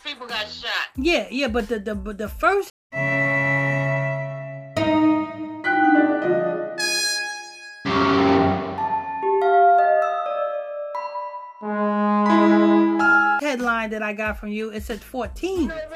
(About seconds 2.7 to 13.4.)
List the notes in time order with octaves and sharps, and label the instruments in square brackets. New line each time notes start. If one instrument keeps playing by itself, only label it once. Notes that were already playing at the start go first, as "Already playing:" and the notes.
[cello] C#3 E5
[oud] D#4
[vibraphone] D#4 E4 [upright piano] G5 F#6 B6
[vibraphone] C4 D4 F#5
[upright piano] D4 [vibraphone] G#4
[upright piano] F3 D#5
[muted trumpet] G#5
[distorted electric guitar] F#2 G4
[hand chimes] A5
G4
F5
D#5
E6
D5
B5
[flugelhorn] G#3
[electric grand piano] E4 B5
G#5 E6 F6